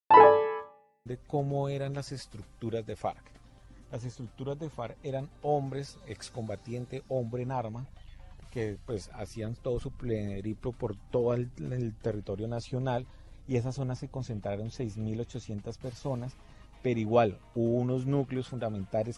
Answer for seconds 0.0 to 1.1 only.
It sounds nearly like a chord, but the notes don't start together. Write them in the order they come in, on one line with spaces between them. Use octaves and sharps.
A5 B5 A4 G#5 D5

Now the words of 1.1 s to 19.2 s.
de cómo eran las estructuras de FARC. Las estructuras de FARC eran hombres, excombatiente, hombre en arma, que pues hacían todo su periplo por todo el, el, territorio nacional y esa zona se concentraron 6.800 personas, pero igual hubo unos núcleos fundamentales